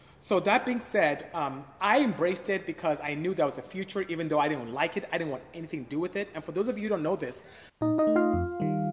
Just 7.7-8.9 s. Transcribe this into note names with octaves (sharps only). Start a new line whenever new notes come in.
A#2 D#4 D#5
D#4 D#5
A3
F4 F5
F2
D#3 G3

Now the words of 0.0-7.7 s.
So that being said, um, I embraced it because I knew that was the future, even though I didn't like it. I didn't want anything to do with it. And for those of you who don't know this,